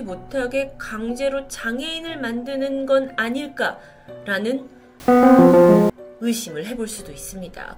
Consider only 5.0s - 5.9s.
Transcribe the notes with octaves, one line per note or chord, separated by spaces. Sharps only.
B3
C4
F3
F3
G#3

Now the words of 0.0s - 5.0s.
못하게 강제로 장애인을 만드는 건 아닐까라는